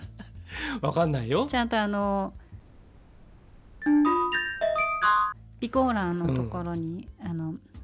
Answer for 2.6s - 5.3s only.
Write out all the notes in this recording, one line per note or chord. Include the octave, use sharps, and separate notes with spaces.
D4 A6
F4 B5 D#6
G6 A6 A#6 F7
D#5 E5
D#6 D7
C6 C#6 D#6 F#6 G#6